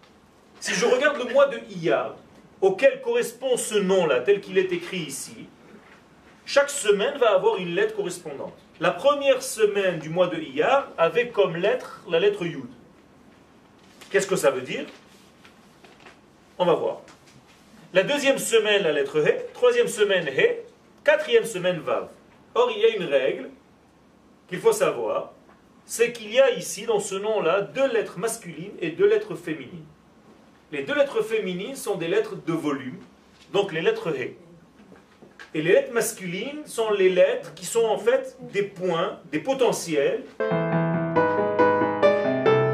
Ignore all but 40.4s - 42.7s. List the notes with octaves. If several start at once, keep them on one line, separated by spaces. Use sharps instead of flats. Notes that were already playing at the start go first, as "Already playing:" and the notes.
Already playing: A3 C5
E2
E2
E2
G#2 B4
G#3
G#2 B4
G#2
G#3 D5
C3
C2 A4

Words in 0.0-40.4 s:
si je regarde le mois de Iyar, auquel correspond ce nom-là, tel qu'il est écrit ici, chaque semaine va avoir une lettre correspondante. La première semaine du mois de Iyar avait comme lettre la lettre Yud. Qu'est-ce que ça veut dire? On va voir. La deuxième semaine, la lettre He. Troisième semaine, He. Quatrième semaine, Vav. Or, il y a une règle qu'il faut savoir, c'est qu'il y a ici, dans ce nom-là, deux lettres masculines et deux lettres féminines. Les deux lettres féminines sont des lettres de volume, donc les lettres He. Et les lettres masculines sont les lettres qui sont en fait des points, des potentiels